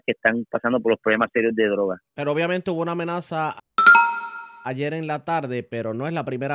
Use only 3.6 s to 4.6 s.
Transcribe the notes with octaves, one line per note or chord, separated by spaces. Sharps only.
E6
F6
A#5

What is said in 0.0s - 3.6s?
que están pasando por los problemas serios de droga. Pero obviamente hubo una amenaza